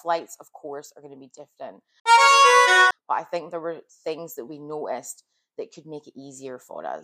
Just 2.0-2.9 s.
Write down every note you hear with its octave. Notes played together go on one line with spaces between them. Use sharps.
A#4
C#5
B4
F#4